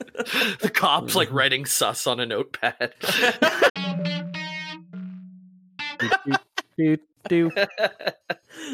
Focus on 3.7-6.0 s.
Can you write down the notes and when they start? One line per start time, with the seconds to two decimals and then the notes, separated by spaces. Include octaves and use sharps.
3.76 F#3 C#4
3.84 F3
3.91 E3
3.99 F3
4.06 D4
4.35 D#4
4.93 F#3
5.80 D4